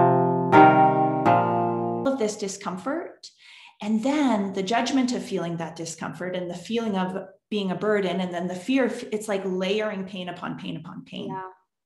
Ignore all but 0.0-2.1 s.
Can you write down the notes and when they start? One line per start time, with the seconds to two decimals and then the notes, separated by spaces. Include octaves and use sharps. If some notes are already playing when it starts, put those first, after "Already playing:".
Already playing: C3 F3
0.52 C3 D#3 G3 A#4
1.26 A#2 F3